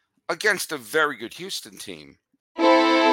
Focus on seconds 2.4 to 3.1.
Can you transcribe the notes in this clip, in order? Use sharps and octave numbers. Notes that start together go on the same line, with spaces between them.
C4 E4 A4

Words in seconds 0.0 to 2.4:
against a very good Houston team,